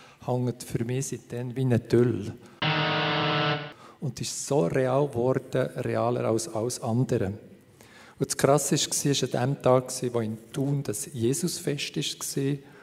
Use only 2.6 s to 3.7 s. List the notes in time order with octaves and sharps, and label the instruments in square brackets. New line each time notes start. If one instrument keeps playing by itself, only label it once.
[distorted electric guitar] D3 D#3